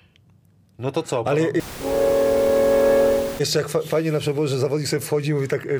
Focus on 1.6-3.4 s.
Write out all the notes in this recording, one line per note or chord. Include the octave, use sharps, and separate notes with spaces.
D#2 A#2 C#4 A4